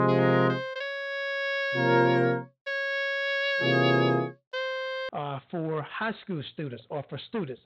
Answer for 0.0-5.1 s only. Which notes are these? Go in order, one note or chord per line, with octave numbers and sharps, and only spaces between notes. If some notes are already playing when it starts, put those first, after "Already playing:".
Already playing: C3 F3 G#3
G#4
A#4
C5
C5
C#5
C3 F3 A#3 F4 A#4
C#5
C3 E3 A#3 F4 G#4
C5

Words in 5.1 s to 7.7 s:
for high school students or for students.